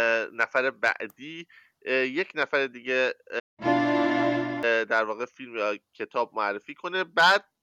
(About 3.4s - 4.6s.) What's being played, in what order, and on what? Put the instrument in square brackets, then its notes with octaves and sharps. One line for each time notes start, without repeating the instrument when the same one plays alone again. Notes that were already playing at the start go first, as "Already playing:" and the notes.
[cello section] B2 D4 E4 F4 F5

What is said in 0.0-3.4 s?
نفر بعدی. یک نفر دیگه